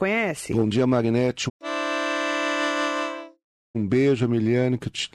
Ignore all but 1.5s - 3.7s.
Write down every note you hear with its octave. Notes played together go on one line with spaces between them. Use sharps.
D4 E4 C5